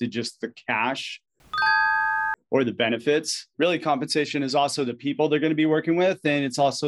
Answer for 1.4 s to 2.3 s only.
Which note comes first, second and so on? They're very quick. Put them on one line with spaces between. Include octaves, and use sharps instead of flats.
D#6 G6 A5 G#6